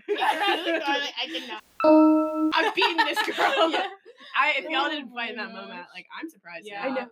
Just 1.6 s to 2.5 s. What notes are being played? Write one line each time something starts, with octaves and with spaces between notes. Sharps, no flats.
D#4 E6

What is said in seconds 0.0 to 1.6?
Get her out of the car. Like, I cannot.